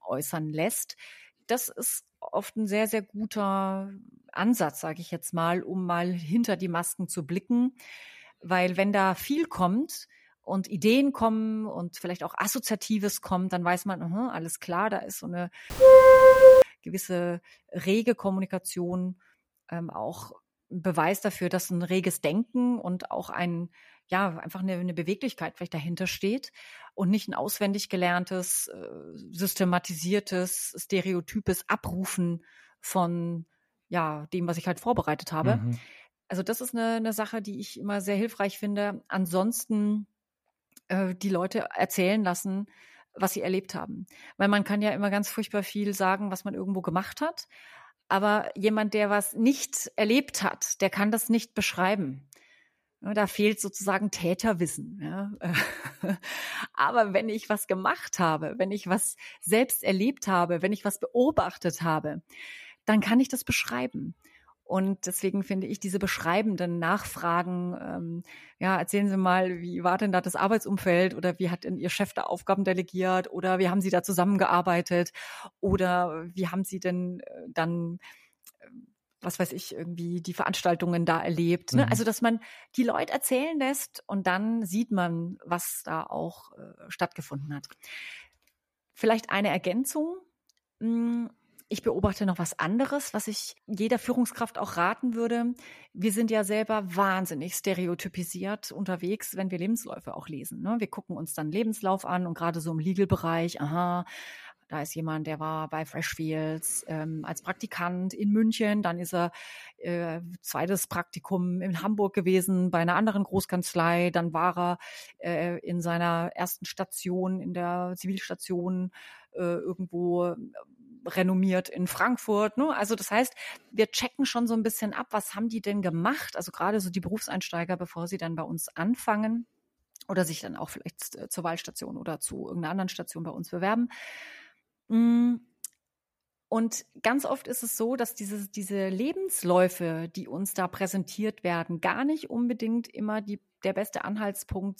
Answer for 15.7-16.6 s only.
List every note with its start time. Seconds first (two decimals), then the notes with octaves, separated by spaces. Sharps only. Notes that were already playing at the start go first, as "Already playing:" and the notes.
15.81 C5